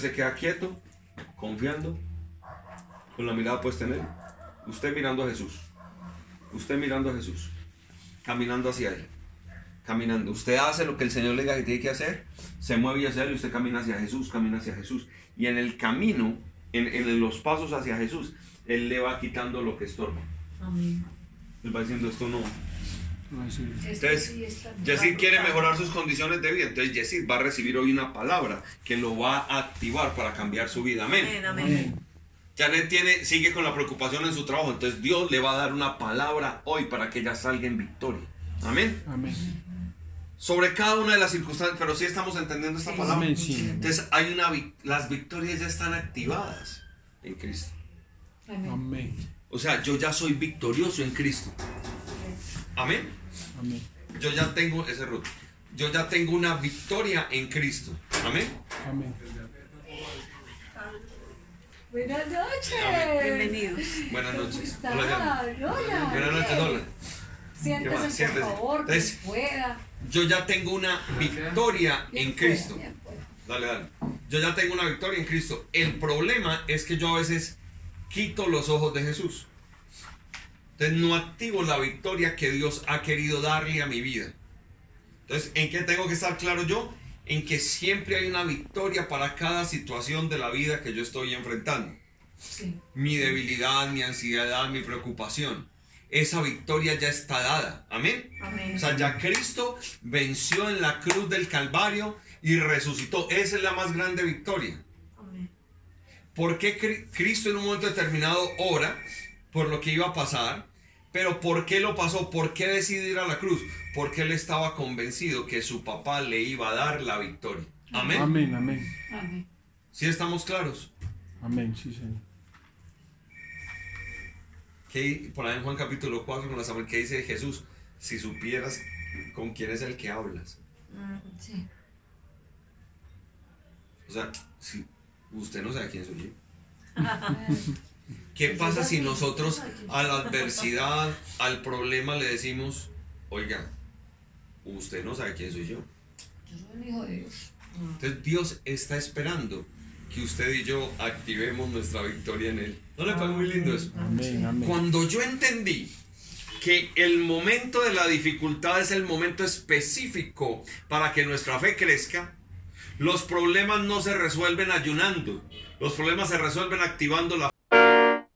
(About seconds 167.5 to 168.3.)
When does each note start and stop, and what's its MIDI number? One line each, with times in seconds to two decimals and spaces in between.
167.71 168.13 58
167.71 168.13 62
167.71 168.13 65
167.71 168.13 66
167.71 168.13 70